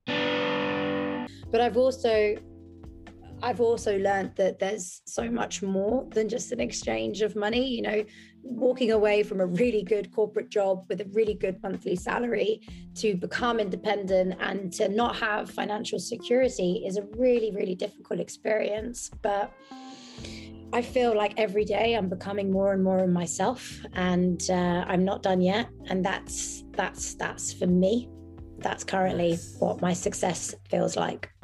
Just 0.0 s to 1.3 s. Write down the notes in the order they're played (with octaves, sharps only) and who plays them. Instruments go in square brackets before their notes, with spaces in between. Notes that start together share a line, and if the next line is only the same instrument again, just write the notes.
[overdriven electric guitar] B3 D4